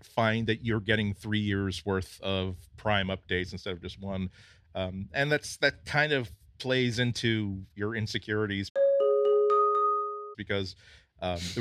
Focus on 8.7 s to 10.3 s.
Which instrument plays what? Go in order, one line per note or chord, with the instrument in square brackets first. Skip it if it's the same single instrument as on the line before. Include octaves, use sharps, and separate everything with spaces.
[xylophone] C#5
G#4
G#4
D#6
D#6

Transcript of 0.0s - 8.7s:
find that you're getting three years worth of Prime updates instead of just one, um, and that's that kind of plays into your insecurities